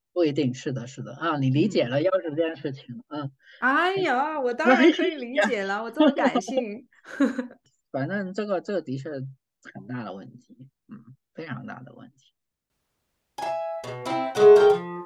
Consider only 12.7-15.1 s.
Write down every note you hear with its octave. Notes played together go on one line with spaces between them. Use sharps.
E5 G#5
B2
C4 E4
G#3 A3 F#5
G#3 A3 A#4 G5
F3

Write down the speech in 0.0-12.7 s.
不一定是的，是的。啊，你理解了钥匙这件事情，嗯，哎呀，我当然可以 理解了，我这么感。性，反正这个这个的确很大的问题，嗯，非常大的问题，